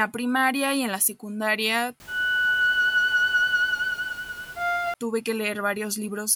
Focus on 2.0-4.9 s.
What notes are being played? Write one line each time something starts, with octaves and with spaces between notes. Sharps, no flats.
F#6
F5